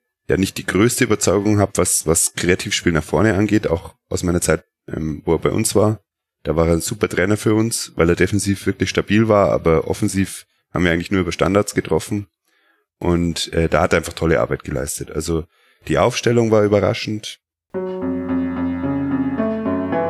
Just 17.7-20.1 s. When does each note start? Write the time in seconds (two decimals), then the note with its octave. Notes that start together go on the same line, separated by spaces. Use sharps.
17.74 F#3
18.02 F2
18.29 F2
18.56 F2
18.83 C#3
19.11 F2
19.38 A3
19.65 F#2
19.92 E3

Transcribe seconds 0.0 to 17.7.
ja nicht die größte Überzeugung habe, was, was Kreativspiel nach vorne angeht, auch aus meiner Zeit, ähm, wo er bei uns war. Da war er ein super Trainer für uns, weil er defensiv wirklich stabil war, aber offensiv haben wir eigentlich nur über Standards getroffen. Und äh, da hat er einfach tolle Arbeit geleistet. Also die Aufstellung war überraschend.